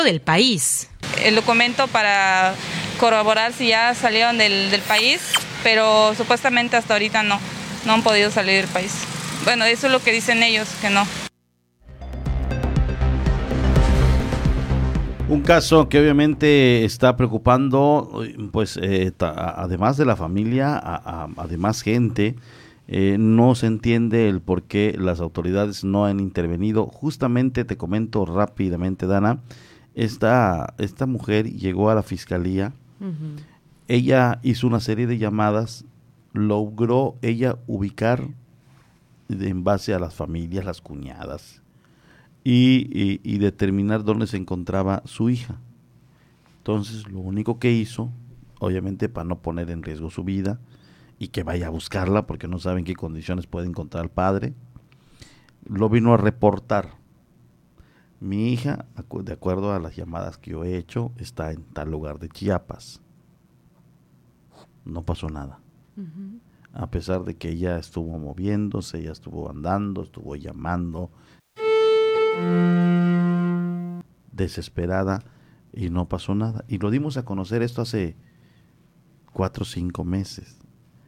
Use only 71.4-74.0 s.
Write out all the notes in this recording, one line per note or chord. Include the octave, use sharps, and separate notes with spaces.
A4
F3